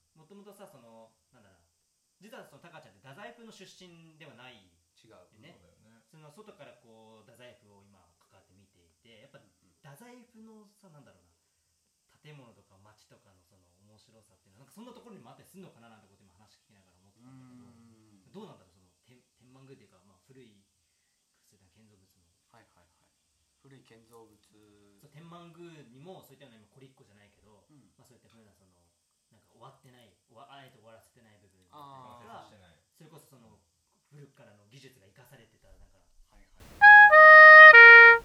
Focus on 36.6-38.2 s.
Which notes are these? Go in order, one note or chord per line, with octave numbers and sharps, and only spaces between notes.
G#5
D#5
A#4